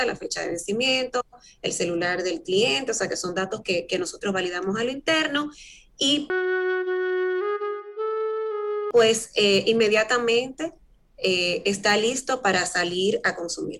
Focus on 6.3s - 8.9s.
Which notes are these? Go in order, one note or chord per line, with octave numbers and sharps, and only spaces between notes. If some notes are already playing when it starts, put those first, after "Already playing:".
Already playing: F#4
F#4
G#4
G#4
A4
G#4